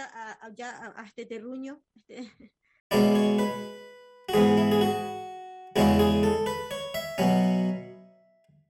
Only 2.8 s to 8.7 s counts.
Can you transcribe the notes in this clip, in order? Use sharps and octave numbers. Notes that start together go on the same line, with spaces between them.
B2 G#3 C#4 E4 D5
C#5
B4
F#4
G#2 E3 B3 G#4
E4
G#4
F#4
E2 C#3 G#3 C#4 E4 F#4
G#4
A4
B4
C#5
E5
B2 F#3 C#4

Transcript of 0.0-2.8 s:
a, ya a, este terruño, este,